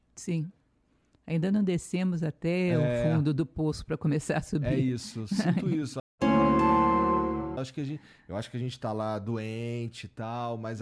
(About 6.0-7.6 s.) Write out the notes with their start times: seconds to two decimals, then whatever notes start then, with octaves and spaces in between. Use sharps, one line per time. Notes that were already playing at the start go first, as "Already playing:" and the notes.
6.21 D2 D3 F#3 A3 A#3 C#4 E4 C5
6.59 A5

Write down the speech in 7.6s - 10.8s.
Acho que a gente, eu acho que a gente tá lá doente e tal, mas